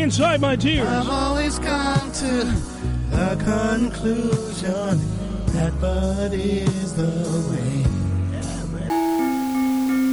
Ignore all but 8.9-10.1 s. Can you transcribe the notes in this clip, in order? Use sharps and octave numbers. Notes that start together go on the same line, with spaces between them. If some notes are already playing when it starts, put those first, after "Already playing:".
Already playing: E4 G#5
C4
C4
C4